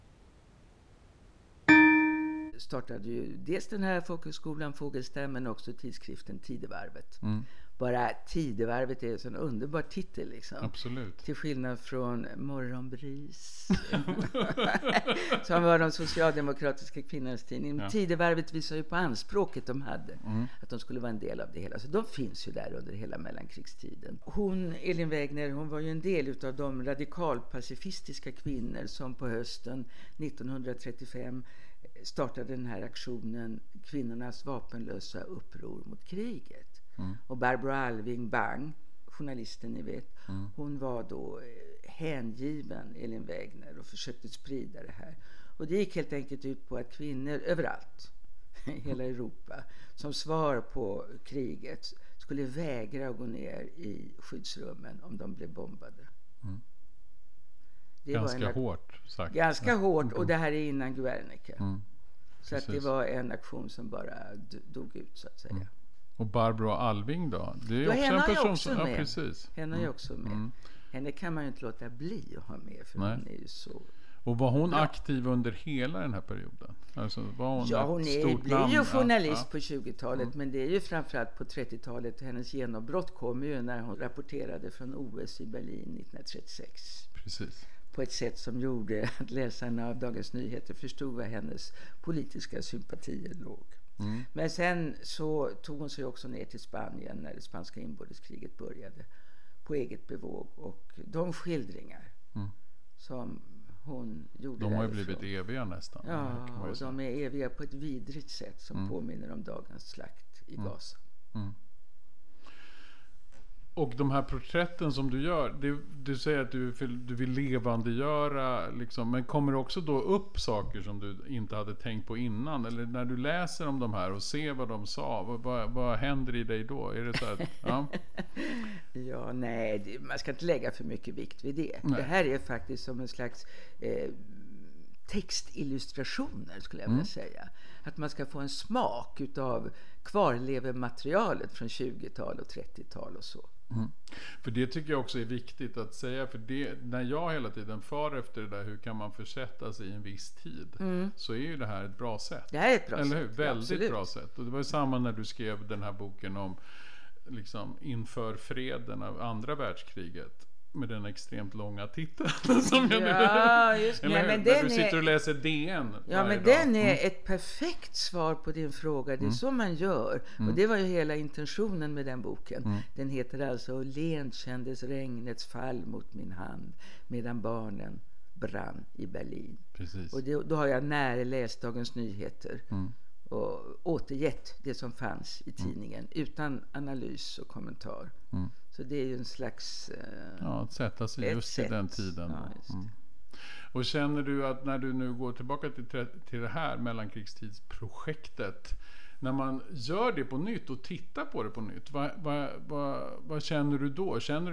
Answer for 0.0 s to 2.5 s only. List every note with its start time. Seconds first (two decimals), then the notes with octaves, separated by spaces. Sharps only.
1.68 D#4 A6 D7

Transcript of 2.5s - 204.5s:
startade ju dels den här folkhögskolan Fågelsta men också tidskriften Tidevarvet. Mm. Bara Tidevarvet är en sån underbar titel. Liksom. Absolut. Till skillnad från Morgonbris. som var de socialdemokratiska kvinnornas tidning. Ja. Tidevarvet visar ju på anspråket de hade. Mm. Att de skulle vara en del av det hela. Så de finns ju där under hela mellankrigstiden. Hon, Elin Wägner, hon var ju en del utav de radikalpacifistiska kvinnor som på hösten 1935 startade den här aktionen Kvinnornas vapenlösa uppror mot kriget. Mm. Och Barbro Alving Bang, journalisten ni vet, mm. hon var då hängiven Elin Wägner och försökte sprida det här. Och det gick helt enkelt ut på att kvinnor överallt i hela Europa som svar på kriget skulle vägra att gå ner i skyddsrummen om de blev bombade. Mm. Det ganska var en, hårt sagt. Ganska ja. hårt och det här är innan Guernica. Mm. Så att det var en aktion som bara dog ut så att säga. Mm. Och Barbro Alving då? Det är ja, också en person också som... Med. Ja, precis. Henne är mm. också med. Mm. Henne kan man ju inte låta bli att ha med för Nej. hon är ju så och var hon aktiv under hela den här perioden? Alltså, var hon ja, hon är, blir ju journalist ja, på 20-talet. Mm. Men det är ju framförallt på 30-talet. Hennes genombrott kommer ju när hon rapporterade från OS i Berlin 1936. Precis. På ett sätt som gjorde att läsarna av Dagens Nyheter förstod var hennes politiska sympatier låg. Mm. Men sen så tog hon sig också ner till Spanien när det spanska inbördeskriget började. På eget bevåg. Och de skildringar mm. som hon gjorde De har ju blivit eviga nästan. Ja, och de är eviga på ett vidrigt sätt som mm. påminner om dagens slakt i mm. Gaza. Och de här porträtten som du gör, du, du säger att du vill, du vill levandegöra, liksom, men kommer det också då upp saker som du inte hade tänkt på innan? Eller när du läser om de här och ser vad de sa, vad, vad, vad händer i dig då? Är det så här, ja? ja, nej, det, man ska inte lägga för mycket vikt vid det. Nej. Det här är faktiskt som en slags eh, textillustrationer skulle jag vilja mm. säga. Att man ska få en smak utav kvarlevematerialet från 20-tal och 30-tal och så. Mm. För det tycker jag också är viktigt att säga. För det, när jag hela tiden far efter det där hur kan man försätta sig i en viss tid. Mm. Så är ju det här ett bra sätt. Det här är ett bra Eller sätt. hur? Väldigt Absolut. bra sätt. Och det var ju samma när du skrev den här boken om liksom inför freden av andra världskriget med den extremt långa titeln. Som jag ja, just det. Men den du sitter och läser DN Ja, men dag. den är mm. ett perfekt svar på din fråga. Det är mm. så man gör. Mm. Och det var ju hela intentionen med den boken. Mm. Den heter alltså Lent kändes regnets fall mot min hand medan barnen brann i Berlin. Precis. Och det, då har jag närläst Dagens Nyheter. Och återgett det som fanns i tidningen utan analys och kommentar. Mm. Så det är ju en slags... Eh, ja, att sätta sig just sätt. i den tiden. Ja, mm. Och känner du att när du nu går tillbaka till, till det här mellankrigstidsprojektet. När man gör det på nytt och tittar på det på nytt. Vad, vad, vad, vad, känner du då? Känner